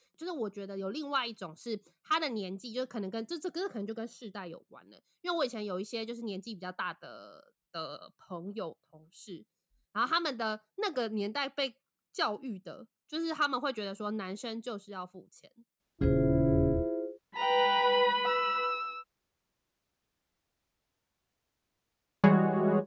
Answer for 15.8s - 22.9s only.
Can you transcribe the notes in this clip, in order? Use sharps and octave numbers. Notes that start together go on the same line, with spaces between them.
D#1 E2 C#3 E4 F4 G#4 C5
B4 G5 A#5 B5
E6
E3 G3 G#3 F#4 G#4 C#5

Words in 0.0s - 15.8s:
就是我觉得有另外一种是他的年纪，就可能跟这这个可能就跟世代有关了。因为我以前有一些就是年纪比较大的的朋友同事，然后他们的那个年代被教育的，就是他们会觉得说男生就是要付钱，